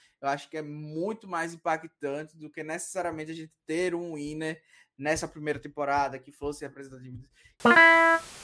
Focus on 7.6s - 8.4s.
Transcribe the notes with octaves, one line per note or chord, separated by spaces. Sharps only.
A#3
F4
E4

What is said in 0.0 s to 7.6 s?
eu acho que é muito mais impactante do que necessariamente a gente ter um winner nessa primeira temporada que fosse representativo,